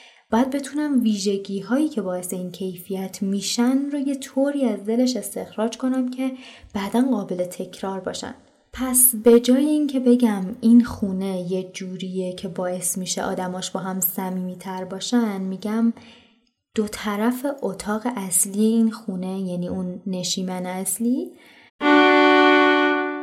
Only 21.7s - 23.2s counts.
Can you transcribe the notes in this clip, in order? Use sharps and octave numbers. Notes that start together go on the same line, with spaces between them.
D4 F#4